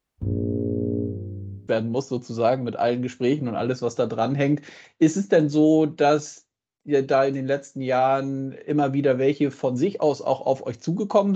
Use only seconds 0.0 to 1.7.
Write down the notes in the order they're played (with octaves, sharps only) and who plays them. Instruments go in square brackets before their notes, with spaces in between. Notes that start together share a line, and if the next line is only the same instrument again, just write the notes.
[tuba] A#1 [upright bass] G2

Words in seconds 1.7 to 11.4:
werden muss, sozusagen mit allen Gesprächen und alles, was da dran hängt. Ist es denn so, dass ihr da in den letzten Jahren immer wieder welche von sich aus auch auf euch zugekommen